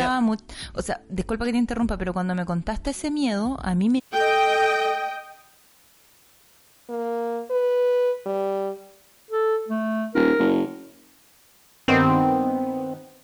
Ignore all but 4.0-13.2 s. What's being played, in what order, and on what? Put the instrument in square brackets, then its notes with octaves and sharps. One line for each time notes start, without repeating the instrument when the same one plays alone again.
[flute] A4 [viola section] D#5 G5
[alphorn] A#3
B4
G3
[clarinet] A4
A3
[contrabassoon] D#1 [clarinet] A#4
[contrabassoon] F#1
[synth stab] G2 D#3 B3 [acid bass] C4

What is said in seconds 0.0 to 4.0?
daba mucho... O sea, disculpa que te interrumpa, pero cuando me contaste ese miedo, a mí me